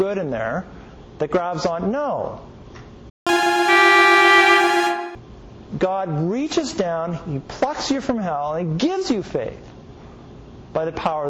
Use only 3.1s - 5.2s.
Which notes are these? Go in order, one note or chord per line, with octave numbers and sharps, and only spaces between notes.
F4 G#5
G4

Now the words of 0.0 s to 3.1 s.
good in there that grabs on. No.